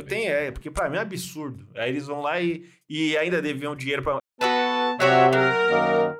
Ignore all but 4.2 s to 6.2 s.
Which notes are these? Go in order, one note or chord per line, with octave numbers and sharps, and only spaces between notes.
B3 F#4 A4 B4 A5
C3 F#3 F#4 C#5 D5 E5
F#3 A#4
F#2 D#3 A#3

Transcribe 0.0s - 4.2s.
tenho, é, porque pra mim é absurdo. Aí eles vão lá e, e ainda deviam dinheiro pra.